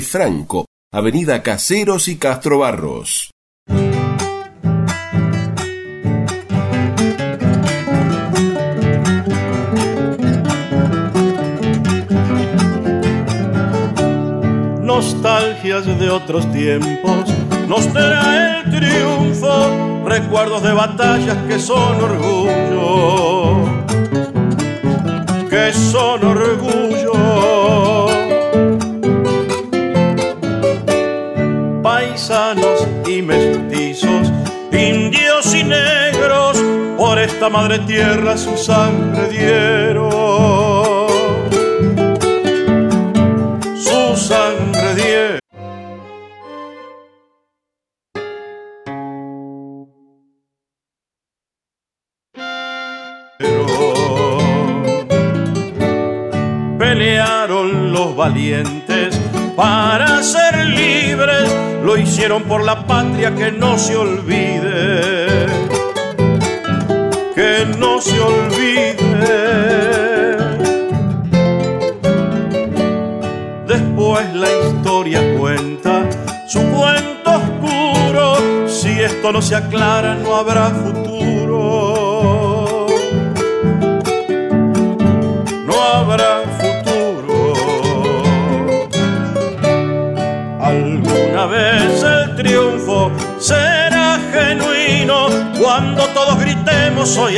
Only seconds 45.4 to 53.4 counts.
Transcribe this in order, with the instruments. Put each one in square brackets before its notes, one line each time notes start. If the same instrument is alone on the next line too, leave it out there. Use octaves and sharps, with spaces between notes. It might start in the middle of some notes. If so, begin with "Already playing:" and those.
[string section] G2 F4 C5
G#4
D4 B4 C5 C6
[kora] G#4 D5 F5
C#3
[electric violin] C4 F5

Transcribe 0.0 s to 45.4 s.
Franco, Avenida Caseros y Castro Barros. Nostalgias de otros tiempos nos trae el triunfo, recuerdos de batallas que son orgullo, que son orgullo. Paisanos y mestizos indios y negros, por esta madre tierra su sangre dieron.